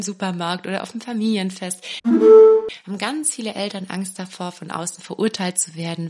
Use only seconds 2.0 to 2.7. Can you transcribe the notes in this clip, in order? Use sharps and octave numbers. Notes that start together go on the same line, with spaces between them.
A#3
E4
A4